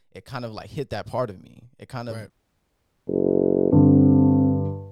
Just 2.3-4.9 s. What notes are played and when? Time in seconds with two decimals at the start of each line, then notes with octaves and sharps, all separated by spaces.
3.08 F#1
3.72 G2 D3 C4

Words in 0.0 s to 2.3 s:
it kind of like hit that part of me. It kind of Right.